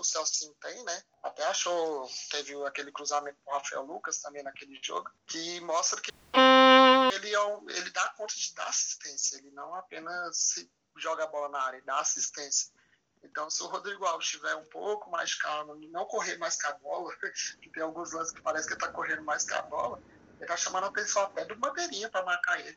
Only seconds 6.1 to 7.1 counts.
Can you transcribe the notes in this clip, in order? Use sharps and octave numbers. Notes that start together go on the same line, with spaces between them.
C4